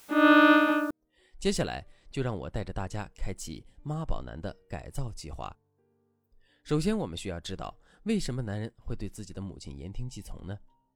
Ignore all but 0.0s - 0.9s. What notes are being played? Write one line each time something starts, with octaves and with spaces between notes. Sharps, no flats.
D4 D#4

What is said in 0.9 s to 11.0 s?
接下来就让我带着大家开启妈宝男的改造计划。首先，我们需要知道，为什么男人会对自己的母亲言听计从呢？